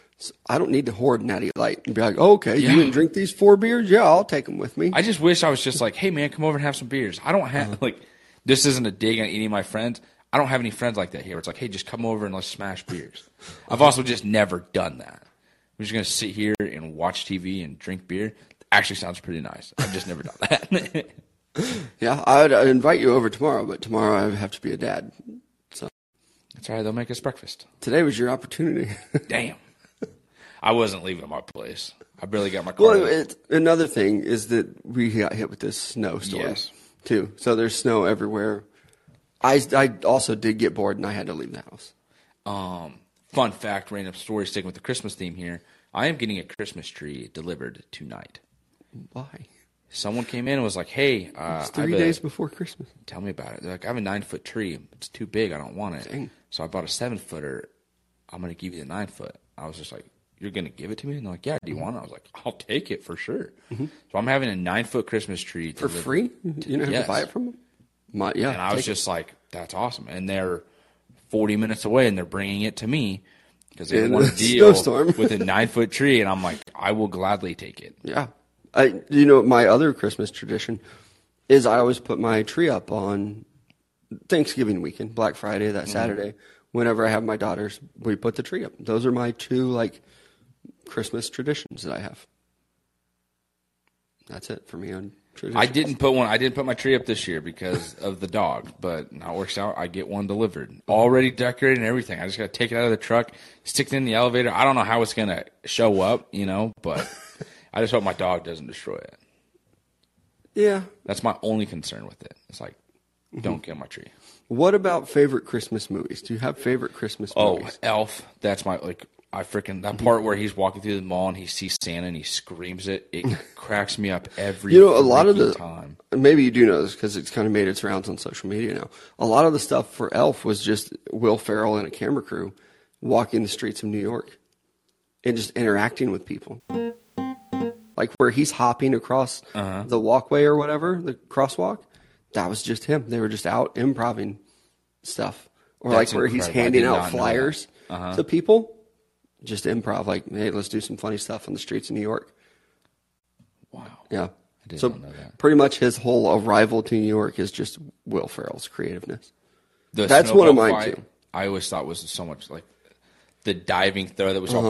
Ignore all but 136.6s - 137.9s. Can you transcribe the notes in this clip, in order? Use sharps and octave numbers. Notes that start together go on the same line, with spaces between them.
C4
A#3
C4
C4
A#3